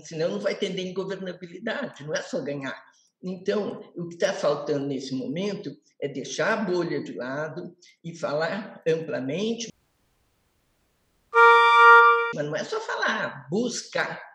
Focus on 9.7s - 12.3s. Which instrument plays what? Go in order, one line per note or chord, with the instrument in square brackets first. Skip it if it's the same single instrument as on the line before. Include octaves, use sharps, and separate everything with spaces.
[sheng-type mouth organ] A#4 [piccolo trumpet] D6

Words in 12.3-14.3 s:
mas não é só falar, buscar